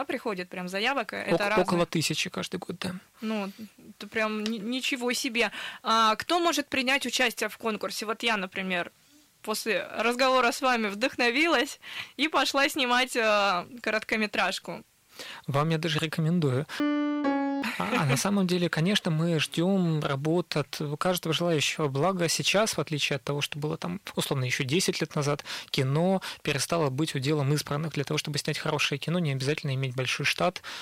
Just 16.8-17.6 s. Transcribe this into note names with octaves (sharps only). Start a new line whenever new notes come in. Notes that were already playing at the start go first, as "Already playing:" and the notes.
Already playing: D4
C#4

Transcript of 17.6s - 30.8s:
А, а на самом деле, конечно, мы ждем работ от каждого желающего. Благо сейчас, в отличие от того, что было там, условно, еще 10 лет назад, кино перестало быть уделом избранных. Для того, чтобы снять хорошее кино, не обязательно иметь большой штат,